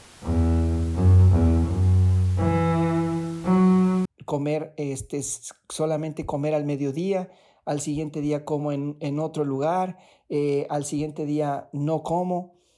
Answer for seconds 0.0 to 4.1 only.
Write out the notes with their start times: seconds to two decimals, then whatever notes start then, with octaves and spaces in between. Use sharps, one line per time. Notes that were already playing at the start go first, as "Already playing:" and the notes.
0.23 E2
0.95 F#2
1.31 E2
1.66 F#2
2.38 E3
3.45 F#3